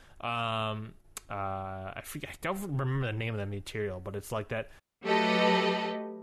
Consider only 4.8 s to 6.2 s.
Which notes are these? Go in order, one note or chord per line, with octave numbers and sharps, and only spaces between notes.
F#3 A3 G4 A4 B4 D#5